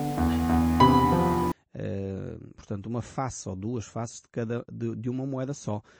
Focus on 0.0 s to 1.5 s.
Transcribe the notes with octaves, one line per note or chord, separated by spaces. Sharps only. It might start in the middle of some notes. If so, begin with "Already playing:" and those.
Already playing: D3 B3
E2
E2
C3 B5
F3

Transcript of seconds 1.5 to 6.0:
uh, portanto, uma face ou duas faces de cada, de, de uma moeda só.